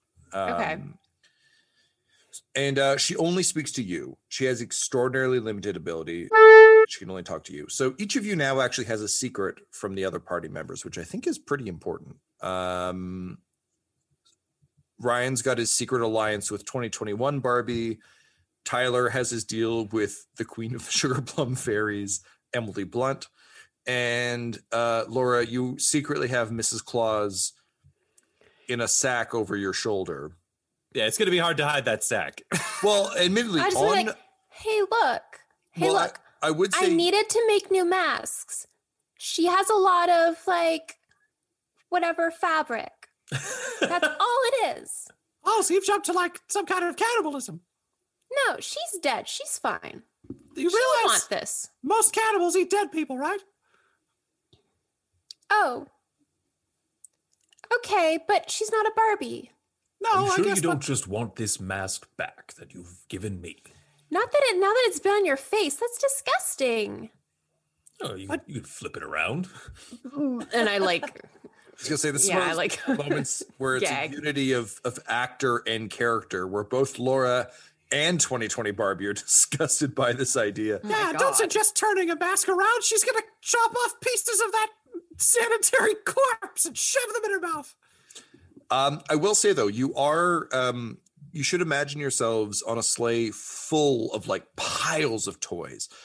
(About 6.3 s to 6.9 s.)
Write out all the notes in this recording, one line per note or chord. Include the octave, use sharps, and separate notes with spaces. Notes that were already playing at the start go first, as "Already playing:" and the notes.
A4